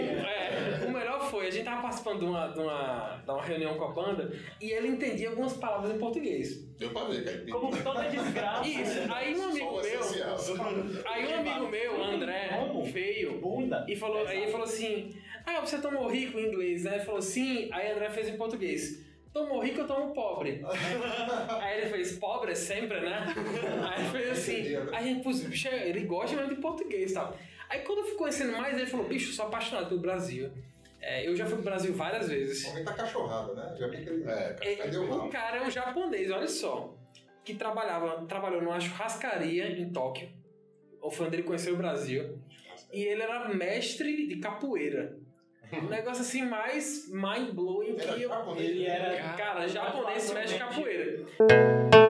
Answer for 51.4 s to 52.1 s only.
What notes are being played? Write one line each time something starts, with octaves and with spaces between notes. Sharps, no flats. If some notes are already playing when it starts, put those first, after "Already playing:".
Already playing: A3
B2
A3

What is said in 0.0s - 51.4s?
É, o melhor foi, a gente tava participando de uma, de, uma, de uma reunião com a banda e ele entendia algumas palavras em português. Deu pra ver, cara. Como toda desgraça. Isso, aí um amigo meu. Aí um amigo meu, André, veio Bunda. e falou, aí ele falou assim: Ah, você tomou rico em inglês, né? Ele falou, sim, aí André fez em português tomou rico, eu tomo pobre. aí ele fez, pobre sempre, né? Aí ele fez assim, aí a gente, pô, bicho, ele gosta mesmo de português e tal. Aí quando eu fui conhecendo mais, ele falou, bicho, sou apaixonado pelo Brasil. É, eu já fui pro Brasil várias vezes. O homem tá cachorrado, né? Já vi que ele... É, é, o cara é um japonês, olha só. Que trabalhava, trabalhou numa churrascaria em Tóquio. Foi onde ele conheceu o Brasil. E ele era mestre de capoeira. Um negócio assim mais mind-blowing que eu. Ele era. Cara, japonês mexe capoeira.